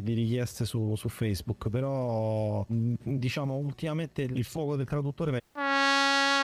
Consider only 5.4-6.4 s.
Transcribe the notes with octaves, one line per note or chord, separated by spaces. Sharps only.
C#4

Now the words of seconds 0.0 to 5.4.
di richieste su, su, Facebook, però mm, diciamo ultimamente il fuoco del traduttore mi è